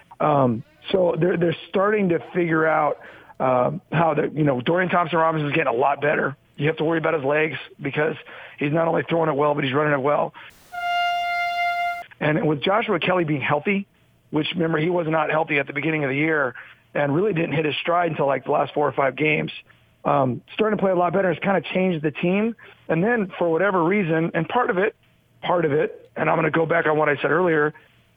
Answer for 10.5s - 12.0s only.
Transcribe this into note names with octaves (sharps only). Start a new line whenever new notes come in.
F5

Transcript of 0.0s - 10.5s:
Um, so they're they're starting to figure out um, how the you know Dorian Thompson Robinson is getting a lot better. You have to worry about his legs because he's not only throwing it well, but he's running it well.